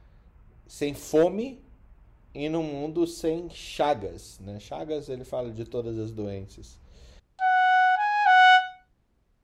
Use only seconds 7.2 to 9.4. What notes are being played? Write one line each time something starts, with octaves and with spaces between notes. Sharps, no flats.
F#5
G#5
F#5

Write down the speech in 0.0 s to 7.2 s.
sem fome e num mundo sem chagas. Né? Chagas ele fala de todas as doenças.